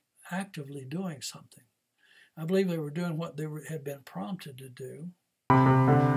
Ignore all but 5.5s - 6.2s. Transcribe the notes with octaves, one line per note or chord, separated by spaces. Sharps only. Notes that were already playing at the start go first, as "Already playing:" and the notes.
Already playing: C3 B5
C3
D3